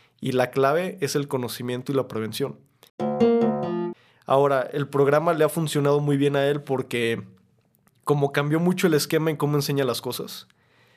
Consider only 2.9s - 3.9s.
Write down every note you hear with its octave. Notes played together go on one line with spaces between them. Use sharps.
D2
A#3
D2
F3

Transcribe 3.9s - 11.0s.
Ahora, el programa le ha funcionado muy bien a él porque como cambió mucho el esquema en cómo enseña las cosas,